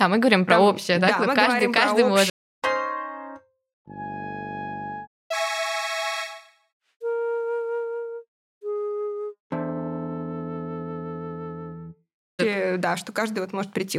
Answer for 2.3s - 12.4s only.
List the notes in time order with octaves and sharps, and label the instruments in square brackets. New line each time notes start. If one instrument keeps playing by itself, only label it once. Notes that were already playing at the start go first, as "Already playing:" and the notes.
[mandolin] C#4 D#4 C6 [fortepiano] C5
[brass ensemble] G1 A3 G#5
[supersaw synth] E5 G#5 C#6 A#6
[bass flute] A#4
G#4
[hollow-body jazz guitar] E2 [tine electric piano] D4 C5 E5 [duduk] A4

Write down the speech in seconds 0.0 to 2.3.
Да, мы говорим про общее, да? Да, мы каждый, говорим каждый про может.